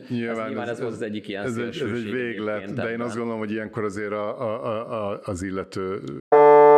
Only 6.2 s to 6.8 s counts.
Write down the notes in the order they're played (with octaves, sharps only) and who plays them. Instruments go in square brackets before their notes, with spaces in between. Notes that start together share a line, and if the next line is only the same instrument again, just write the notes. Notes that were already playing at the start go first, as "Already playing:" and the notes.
[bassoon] D3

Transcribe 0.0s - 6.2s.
Nyilván ez, nyilván ez, ez volt az egyik ilyen ez, egy, ez egy véglet, de én azt gondolom, hogy ilyenkor azért a, a, a, az illető